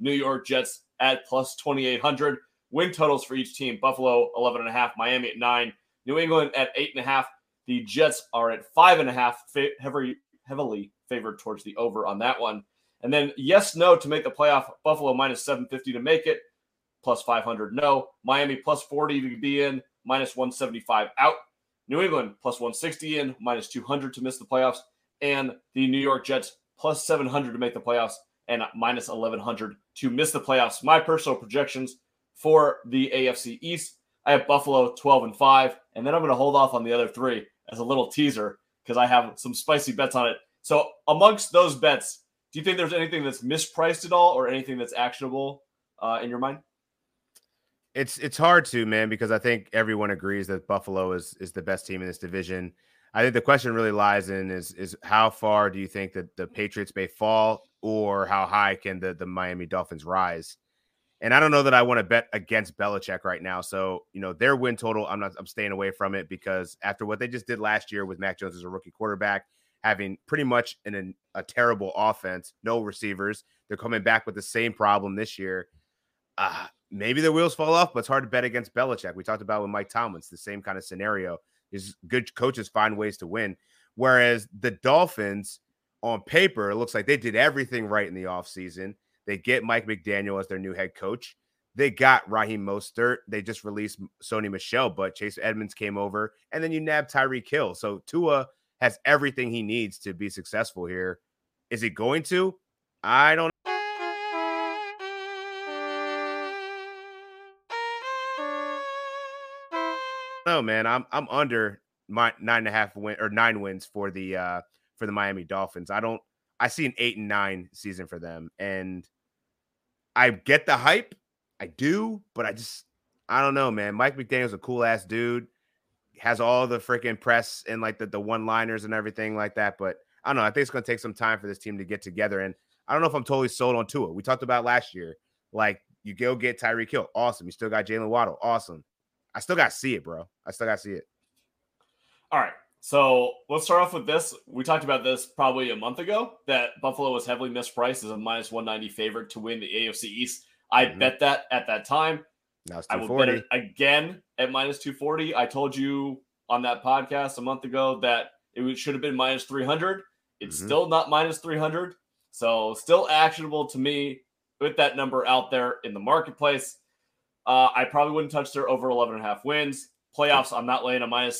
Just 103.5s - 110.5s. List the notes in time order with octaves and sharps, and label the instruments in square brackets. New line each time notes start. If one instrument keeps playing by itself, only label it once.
[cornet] F#4 [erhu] G#4
[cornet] F4 [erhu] G#4
[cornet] E4
[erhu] G4
[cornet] D4
[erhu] A#4
C5
[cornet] D4 [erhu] C#5
[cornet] E4 [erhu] C5